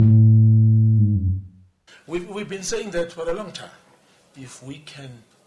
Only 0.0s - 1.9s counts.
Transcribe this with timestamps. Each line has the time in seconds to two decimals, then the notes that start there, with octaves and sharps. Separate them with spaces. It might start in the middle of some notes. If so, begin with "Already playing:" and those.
Already playing: A2
0.98 G#2
1.16 F#2